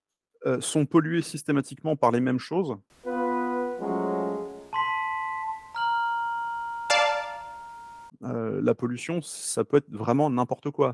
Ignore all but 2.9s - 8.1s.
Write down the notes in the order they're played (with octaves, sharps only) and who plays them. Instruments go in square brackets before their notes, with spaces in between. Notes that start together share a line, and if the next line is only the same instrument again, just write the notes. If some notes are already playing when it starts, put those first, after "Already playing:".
[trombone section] B3 F4 B4
F3 F#3 G#3 A3 C#4 F#4
[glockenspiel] A5 C6 B6
A#5 F6 F#7
[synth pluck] D5 F5 A5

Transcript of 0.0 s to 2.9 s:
euh, sont pollués systématiquement par les mêmes choses.